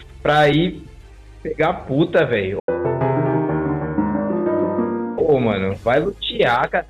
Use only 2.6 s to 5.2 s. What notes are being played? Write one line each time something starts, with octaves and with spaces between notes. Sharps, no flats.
F2 B4
C3 A4
C3 G#4
D#3
G4
D#3
D#2
D3
D#2
G#2
G#1
F3
G2 D#4
F3
A#3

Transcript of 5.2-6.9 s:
Ô, mano, vai lutear, cara.